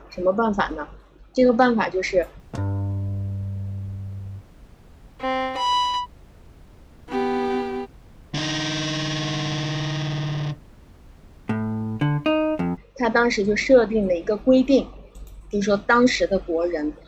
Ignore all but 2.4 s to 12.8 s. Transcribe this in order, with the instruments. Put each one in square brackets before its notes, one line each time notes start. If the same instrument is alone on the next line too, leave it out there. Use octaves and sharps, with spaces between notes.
[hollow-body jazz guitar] B1 G2
[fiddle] C4
B5
[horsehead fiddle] B3 G4
[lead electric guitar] D3 D#4
[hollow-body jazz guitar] A2
D3
D#4
F2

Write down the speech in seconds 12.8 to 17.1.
他当时就设定了一个规定，就是说当时的国人，